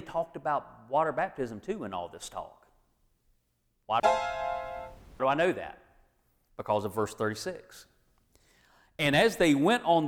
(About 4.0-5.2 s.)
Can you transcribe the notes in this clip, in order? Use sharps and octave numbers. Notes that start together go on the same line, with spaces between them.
C5 E5 F5 G#5 A5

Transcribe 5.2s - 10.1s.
do I know that? Because of verse 36. And as they went on